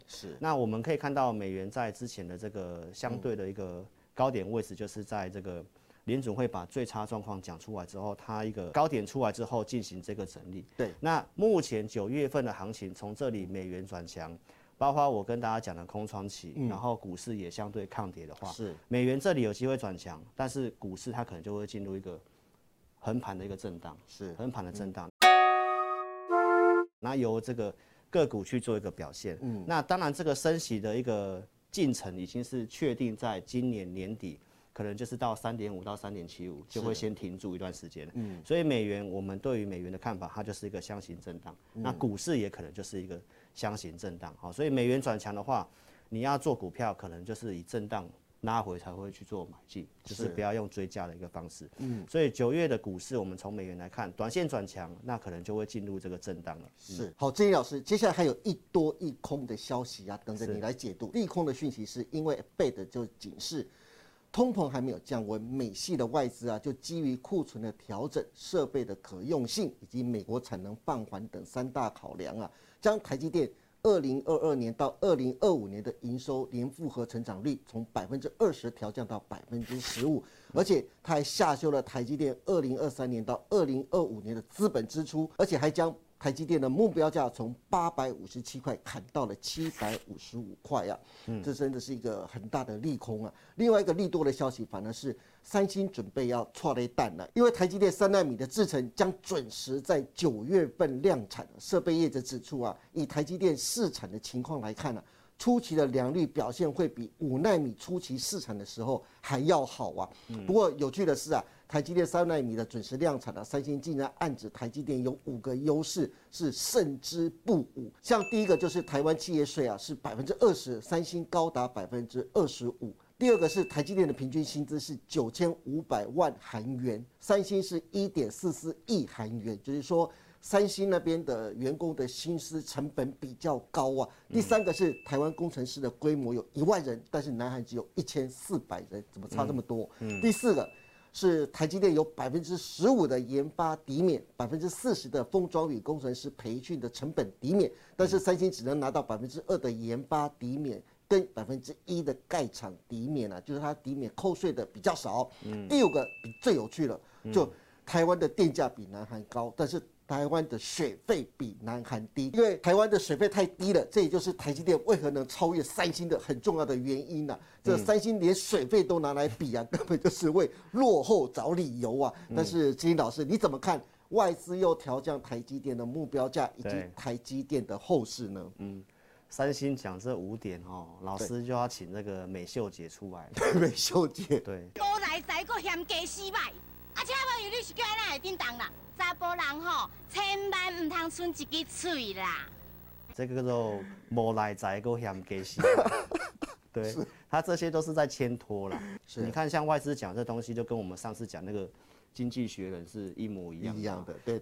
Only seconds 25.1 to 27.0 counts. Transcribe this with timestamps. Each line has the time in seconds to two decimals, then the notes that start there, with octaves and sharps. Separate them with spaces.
25.22 F#4 C#5 D#5 D#6
26.28 F4 A4